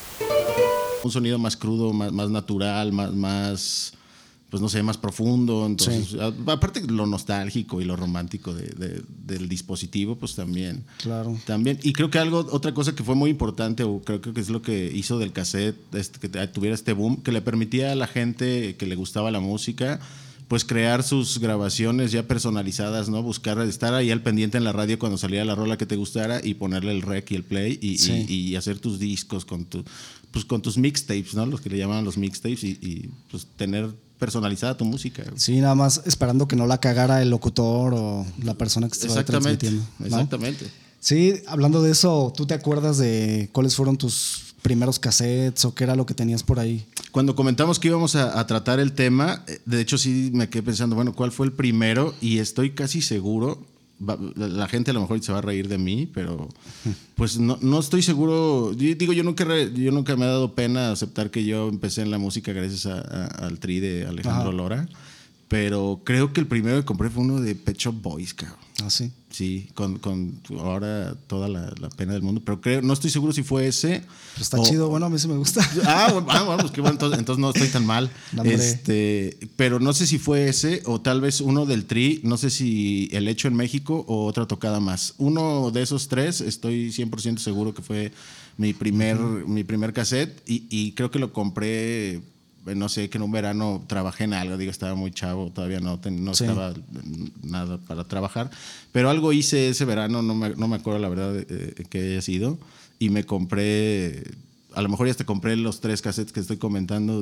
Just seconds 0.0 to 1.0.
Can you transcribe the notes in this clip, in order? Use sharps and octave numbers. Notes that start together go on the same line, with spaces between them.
A4
D5
F4
A#4
B4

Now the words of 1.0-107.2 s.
un sonido más crudo, más, más natural, más, más, pues no sé, más profundo. Entonces, Sí. aparte de lo nostálgico y lo romántico de- de- del dispositivo, pues también. Claro. También, y creo que algo, otra cosa que fue muy importante, o creo que es lo que hizo del cassette, este, que tuviera este boom, que le permitía a la gente que le gustaba la música, pues crear sus grabaciones ya personalizadas, ¿no? Buscar, estar ahí al pendiente en la radio cuando saliera la rola que te gustara y ponerle el rec y el play y, Sí. y- y hacer tus discos con tu, pues con tus mixtapes, ¿no? Los que le llamaban los mixtapes y, y, pues tener personalizada tu música. Sí, nada más esperando que no la cagara el locutor o la persona que estaba transmitiendo. ¿no? exactamente. Sí, hablando de eso, ¿tú te acuerdas de cuáles fueron tus primeros cassettes o qué era lo que tenías por ahí? Cuando comentamos que íbamos a, a tratar el tema, eh, de hecho sí me quedé pensando, bueno, ¿cuál fue el primero? Y estoy casi seguro, va- la gente a lo mejor se va a reír de mí, pero pues no, no estoy seguro. Yo digo, yo nunca, re- yo nunca me ha dado pena aceptar que yo empecé en la música gracias a- a- al tri de Alejandro Ajá. Lora, pero creo que el primero que compré fue uno de Pet Shop Boys, cabrón. Ah, sí. Sí, con, con ahora toda la, la pena del mundo, pero creo, no estoy seguro si fue ese. Pero está o- chido, bueno, a mí sí me gusta. Ah, bueno, ah, bueno, pues qué bueno, entonces, entonces no estoy tan mal. Este, pero no sé si fue ese o tal vez uno del Tri, no sé si el hecho en México o otra tocada más. Uno de esos tres, estoy 100% seguro que fue mi primer, mi primer cassette y, y creo que lo compré no sé, que en un verano trabajé en algo, digo, estaba muy chavo, todavía no, ten- no Sí. estaba nada para trabajar, pero algo hice ese verano, no me, no me acuerdo la verdad eh, que haya sido, y me compré, a lo mejor ya hasta compré los tres cassettes que estoy comentando